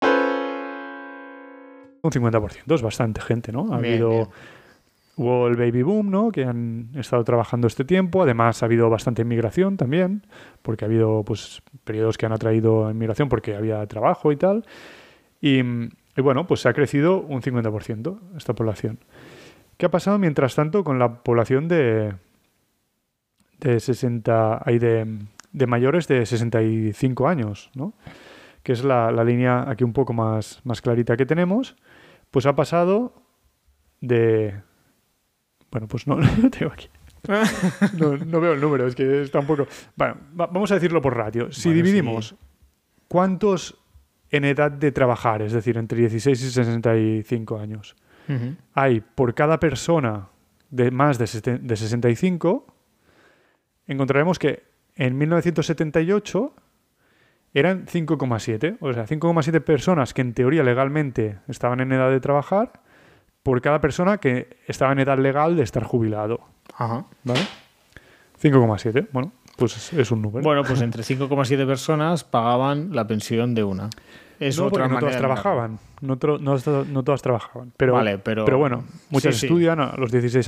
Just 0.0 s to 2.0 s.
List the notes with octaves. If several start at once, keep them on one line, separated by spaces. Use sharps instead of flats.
C#4 F4 A4 B4 C5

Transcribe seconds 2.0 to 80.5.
un 50%, es bastante gente, ¿no? Ha Bien, habido... bien. Hubo el baby boom, ¿no? Que han estado trabajando este tiempo. Además, ha habido bastante inmigración también, porque ha habido pues periodos que han atraído inmigración porque había trabajo y tal. Y, bueno, pues se ha crecido un 50% esta población. ¿Qué ha pasado mientras tanto con la población de, de 60 hay de, de mayores de 65 años, ¿no? Que es la, la línea aquí un poco más, más clarita que tenemos. Pues ha pasado de bueno, pues no, no tengo aquí. No, no veo el número, es que está un poco. Bueno, va- vamos a decirlo por ratio. Si Bueno, dividimos sí. cuántos en edad de trabajar, es decir, entre 16 y 65 años, hay por cada persona de más de 65, encontraremos que en 1978 eran 5,7. O sea, 5,7 personas que en teoría legalmente estaban en edad de trabajar por cada persona que estaba en edad legal de estar jubilado. Ajá. ¿Vale? 5,7. Bueno, pues es, un número. Bueno, pues entre 5,7 personas pagaban la pensión de una. Es no, otra porque no manera todas trabajaban. No, tro- no, to- no todas trabajaban. Pero, Vale, pero- bueno, muchas sí, sí. estudian a los 16